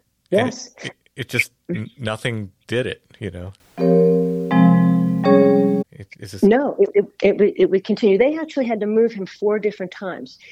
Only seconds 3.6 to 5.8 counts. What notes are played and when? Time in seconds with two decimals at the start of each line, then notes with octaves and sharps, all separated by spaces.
3.78 F3 C4 G4 A#4 C#5
4.51 C3 F3 G#3 C4
5.24 G3 C#4 G#4 C#5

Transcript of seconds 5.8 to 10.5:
It, just... No, it, it it it would continue. They actually had to move him four different times.